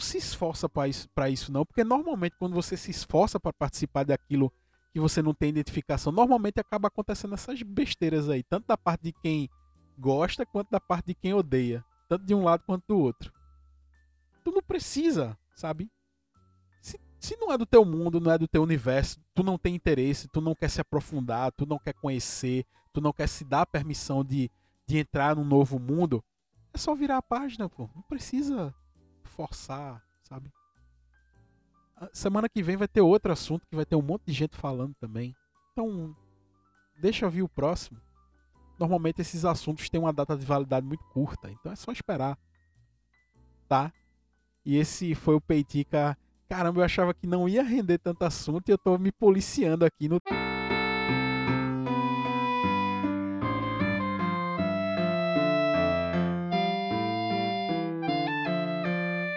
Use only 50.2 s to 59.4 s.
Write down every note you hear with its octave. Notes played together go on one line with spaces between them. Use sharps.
G4
C2 A4
C2 A4
C3
C3
B3 B4
B3
G2
D4
A1 C5
C5
G2 D5
C5
F3 C5
G2 E5
F3 E5
D3
F2
F3
G3 F5
A2
G3
E3
G5
D3 F5
A5
F3 E5
E5
F3 D5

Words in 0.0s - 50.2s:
se esforça para isso, isso, não, porque normalmente quando você se esforça para participar daquilo que você não tem identificação, normalmente acaba acontecendo essas besteiras aí, tanto da parte de quem gosta quanto da parte de quem odeia, tanto de um lado quanto do outro. Tu não precisa, sabe? Se não é do teu mundo, não é do teu universo, tu não tem interesse, tu não quer se aprofundar, tu não quer conhecer, tu não quer se dar permissão de, de entrar num novo mundo, é só virar a página, pô. Não precisa forçar, sabe? Semana que vem vai ter outro assunto que vai ter um monte de gente falando também. Então, deixa eu vir o próximo. Normalmente esses assuntos têm uma data de validade muito curta, então é só esperar. Tá? E esse foi o Peitica. Caramba, eu achava que não ia render tanto assunto e eu tô me policiando aqui no